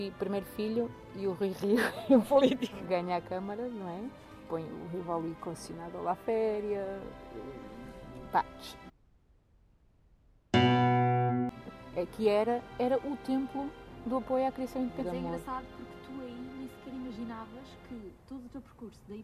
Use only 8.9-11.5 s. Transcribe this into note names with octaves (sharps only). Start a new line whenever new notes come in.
B2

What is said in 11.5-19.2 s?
é que era, era o templo do apoio à criação independente. Mas é engraçado porque tu aí nem sequer imaginavas que todo o teu percurso daí